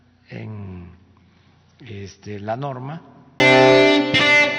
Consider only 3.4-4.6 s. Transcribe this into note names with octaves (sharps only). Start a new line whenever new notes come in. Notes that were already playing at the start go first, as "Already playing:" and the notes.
Already playing: C3 D4
C4
D4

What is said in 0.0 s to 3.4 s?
en este, la norma